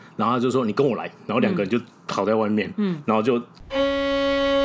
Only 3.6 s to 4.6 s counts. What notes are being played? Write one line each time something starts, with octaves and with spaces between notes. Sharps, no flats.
C#4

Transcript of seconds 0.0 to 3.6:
然后他就说你跟我来，然后两个人就跑在外面，嗯，然后就